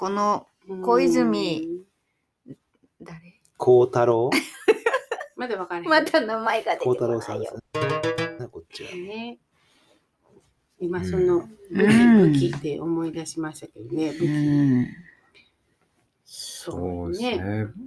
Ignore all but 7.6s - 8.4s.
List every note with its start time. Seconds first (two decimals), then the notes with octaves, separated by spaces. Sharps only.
7.75 D#3
7.81 C#3
7.90 D#3
8.03 E3
8.18 E3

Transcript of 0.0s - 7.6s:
この、うん小泉。誰？孝太郎まだ分からへん。また名前が出て孝こないよ太郎さんです。